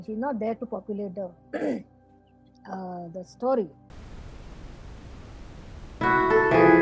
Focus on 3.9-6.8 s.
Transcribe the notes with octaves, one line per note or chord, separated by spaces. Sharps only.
E4 F#4
A4
E3 F3 G#4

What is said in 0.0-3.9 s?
She's not there to populate the uh, the story.